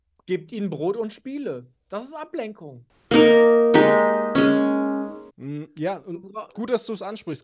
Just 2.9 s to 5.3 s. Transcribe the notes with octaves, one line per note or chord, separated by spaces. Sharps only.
A#3 D#4 A#4
G#3 D#4 G4
G#3 C#4